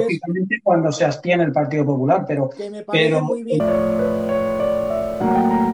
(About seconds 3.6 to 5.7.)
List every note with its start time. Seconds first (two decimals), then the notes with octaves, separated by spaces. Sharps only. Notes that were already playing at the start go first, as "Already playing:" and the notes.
Already playing: A2 F3 D5 E5
3.68 C#5
3.99 B4
4.29 C#5
4.60 D5
4.90 E5
5.20 A2 F#3 A#3 F#5
5.35 G5
5.51 A#5